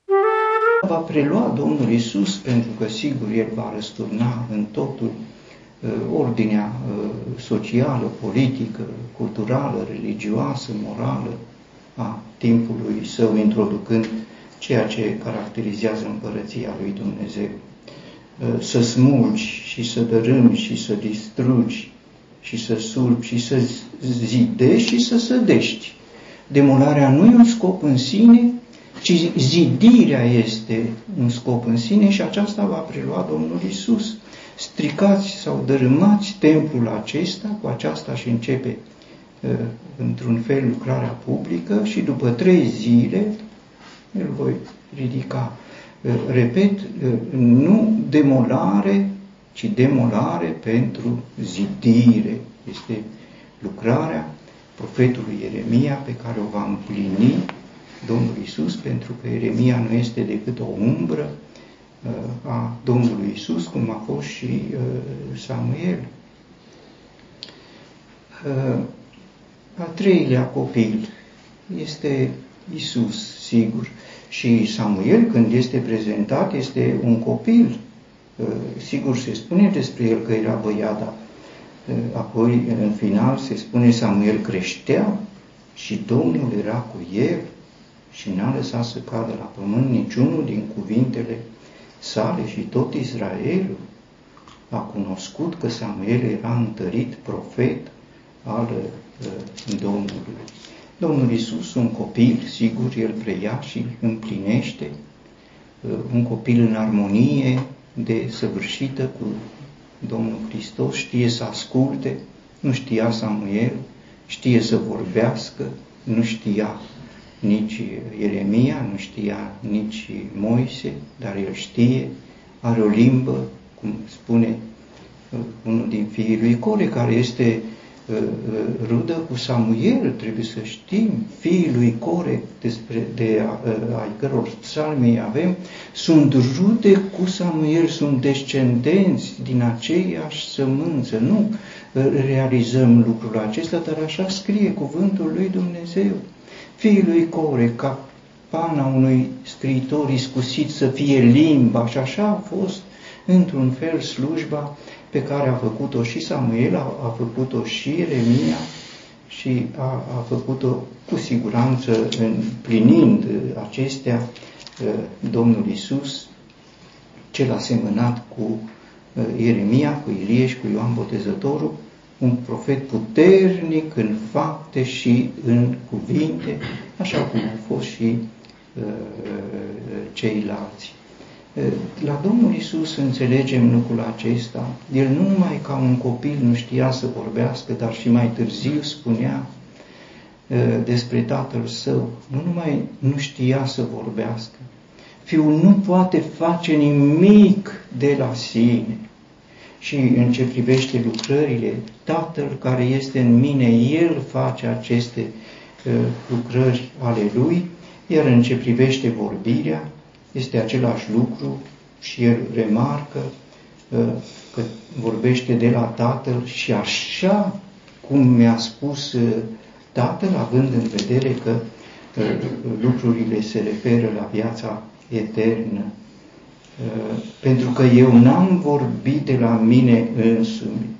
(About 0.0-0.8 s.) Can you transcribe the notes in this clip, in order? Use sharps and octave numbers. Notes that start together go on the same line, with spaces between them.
G4
A4
A4
A#4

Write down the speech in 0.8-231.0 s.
va prelua Domnul Isus pentru că sigur El va răsturna în totul uh, ordinea uh, socială, politică, culturală, religioasă, morală a timpului său, introducând ceea ce caracterizează împărăția lui Dumnezeu. Uh, să smulgi și să dărâmi și să distrugi și să sulpi și să zidești și să sădești. Demolarea nu e un scop în sine, ci zidirea este un scop în sine și aceasta va prelua Domnul Isus. Stricați sau dărâmați templul acesta, cu aceasta și începe uh, într-un fel lucrarea publică și după trei zile îl voi ridica. Uh, repet, uh, nu demolare, ci demolare pentru zidire. Este lucrarea profetului Ieremia pe care o va împlini Domnul Isus, pentru că Ieremia nu este decât o umbră uh, a Domnului Isus, cum a fost și uh, Samuel. Uh, al treilea copil este Isus, sigur. Și Samuel, când este prezentat, este un copil. Sigur, se spune despre el că era băiat, dar apoi, în final, se spune Samuel creștea și Domnul era cu el și n-a lăsat să cadă la pământ niciunul din cuvintele sale și tot Israelul a cunoscut că Samuel era întărit profet al uh, Domnului. Domnul Isus, un copil, sigur, el preia și împlinește, uh, un copil în armonie de săvârșită cu Domnul Hristos, știe să asculte, nu știa Samuel, știe să vorbească, nu știa nici Ieremia, nu știa nici Moise, dar el știe, are o limbă, cum spune unul din fiii lui Core, care este rudă cu Samuel, trebuie să știm, fiii lui Core, despre, de, ai căror psalmii avem, sunt rude cu Samuel, sunt descendenți din aceiași sămânță. Nu realizăm lucrul acesta, dar așa scrie cuvântul lui Dumnezeu. Fiii lui Core, ca pana unui scriitor iscusit să fie limba și așa a fost într-un fel slujba pe care a făcut-o și Samuel, a, a făcut-o și Ieremia și a, a făcut-o cu siguranță împlinind acestea Domnul Isus, cel asemănat cu Ieremia, cu Ilie și cu Ioan Botezătorul, un profet puternic în fapte și în cuvinte, așa cum au fost și uh, ceilalți. La Domnul Isus înțelegem lucrul acesta. El nu numai ca un copil nu știa să vorbească, dar și mai târziu spunea despre tatăl său. Nu numai nu știa să vorbească. Fiul nu poate face nimic de la sine. Și în ce privește lucrările, Tatăl care este în mine, El face aceste lucrări ale Lui, iar în ce privește vorbirea, este același lucru și el remarcă uh, că vorbește de la Tatăl și așa cum mi-a spus uh, Tatăl, având în vedere că uh, lucrurile se referă la viața eternă. Pentru că eu n-am vorbit de la mine însumi.